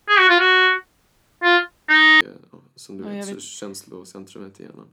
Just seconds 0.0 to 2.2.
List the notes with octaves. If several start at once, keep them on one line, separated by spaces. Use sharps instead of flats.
G#4
F#4
F4
F#4
F4
D#4